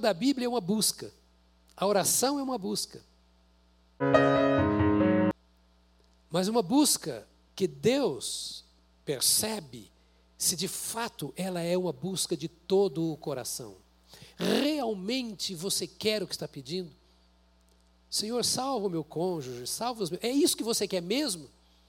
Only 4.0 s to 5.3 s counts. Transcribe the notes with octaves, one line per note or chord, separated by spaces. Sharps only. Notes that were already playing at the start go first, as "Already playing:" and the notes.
Already playing: C#3 B4
C#3 D#5
C#3 E5
G#2
G#2
F#3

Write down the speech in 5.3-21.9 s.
Mas uma busca que Deus percebe se de fato ela é uma busca de todo o coração. Realmente você quer o que está pedindo? Senhor, salva o meu cônjuge, salva os meus. É isso que você quer mesmo?